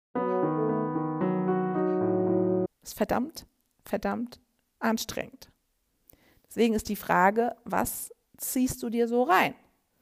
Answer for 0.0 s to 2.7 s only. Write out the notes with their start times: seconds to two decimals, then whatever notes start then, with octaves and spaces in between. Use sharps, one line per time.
0.15 F#3 B3
0.43 D#3
0.55 A3
0.69 B3
0.95 D#3
1.21 F#3
1.48 F#4
1.74 F#3 D#4
2.01 A2
2.27 A2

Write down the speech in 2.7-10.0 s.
Ist verdammt, verdammt anstrengend. Deswegen ist die Frage, was ziehst du dir so rein?